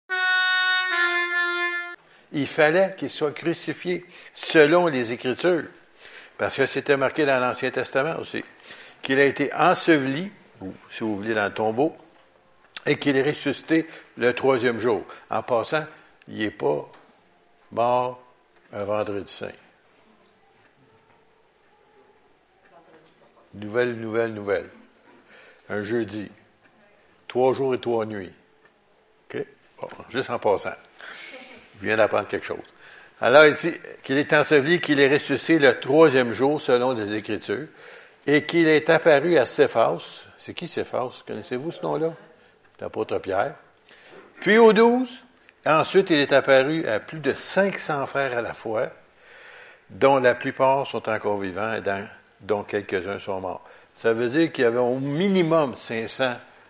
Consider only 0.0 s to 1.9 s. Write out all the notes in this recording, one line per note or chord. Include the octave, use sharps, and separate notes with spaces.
F#4
F4
F4